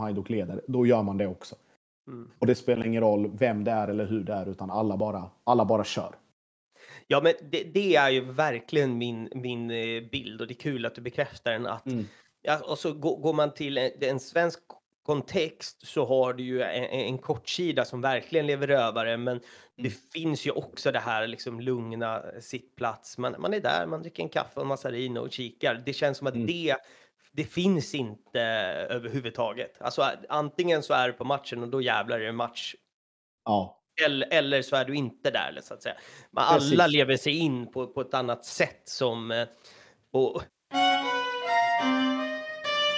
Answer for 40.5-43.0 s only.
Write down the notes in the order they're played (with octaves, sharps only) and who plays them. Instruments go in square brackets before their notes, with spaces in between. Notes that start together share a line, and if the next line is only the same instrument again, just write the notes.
[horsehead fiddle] C#4 F#5
B4
F5 A#5
C4 D5
D#5
D5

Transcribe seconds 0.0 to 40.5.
Hajduk leder? Då gör man det också. Mm. Och det spelar ingen roll vem det är eller hur det är, utan alla bara, alla bara kör. Ja, men det, det är ju verkligen min, min eh, bild och det är kul att du bekräftar den. Att, mm. ja, och så går, går man till en, en, svensk kontext så har du ju en, en kortsida som verkligen lever rövare, men mm. det finns ju också det här liksom lugna sittplats. Man, man är där, man dricker en kaffe och en massarino och kikar. Det känns som att mm. det det finns inte överhuvudtaget. Alltså antingen så är du på matchen och då jävlar är det match. Ja. Eller, eller så är du inte där, så att säga. Men alla Precis. lever sig in på, på ett annat sätt som... Eh, och,